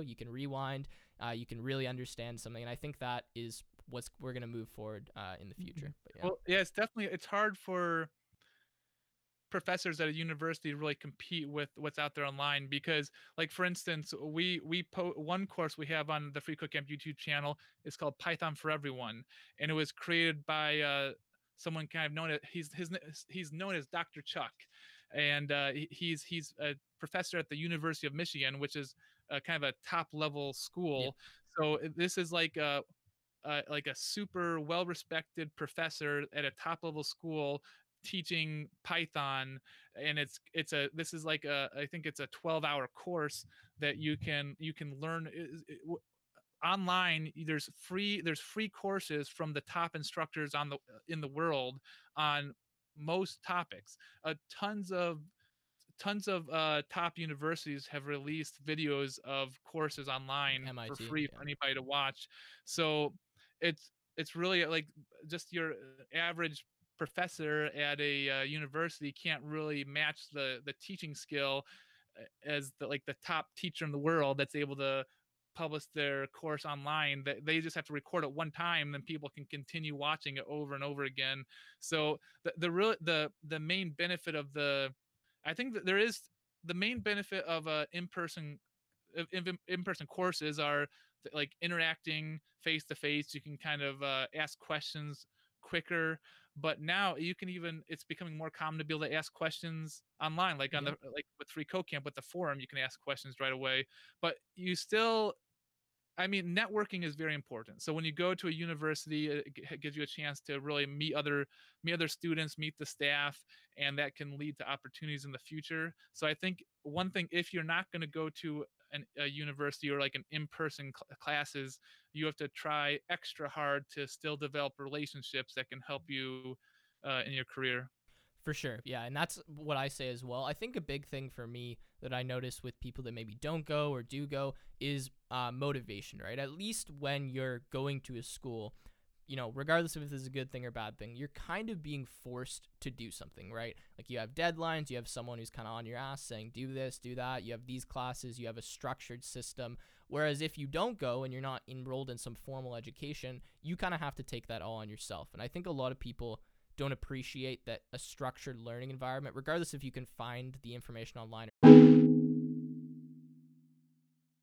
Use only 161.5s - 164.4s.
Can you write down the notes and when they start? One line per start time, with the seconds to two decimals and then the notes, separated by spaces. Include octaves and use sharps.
161.63 D#3 B3 C4 D#4 G#4 B4